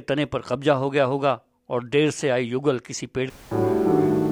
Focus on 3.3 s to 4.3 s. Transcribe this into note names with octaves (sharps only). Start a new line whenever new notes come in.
A2 G3 D4 F#4
G2 D#3 A3 D4 F#4